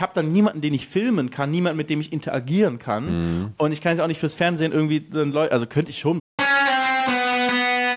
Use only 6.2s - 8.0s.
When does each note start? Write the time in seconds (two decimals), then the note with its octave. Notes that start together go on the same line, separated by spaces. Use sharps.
6.39 C#4
6.67 C4
7.08 B3
7.49 B3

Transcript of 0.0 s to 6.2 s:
habe dann niemanden, den ich filmen kann, niemanden, mit dem ich interagieren kann. Und ich kann jetzt auch nicht fürs Fernsehen irgendwie dann Leute, also könnte ich schon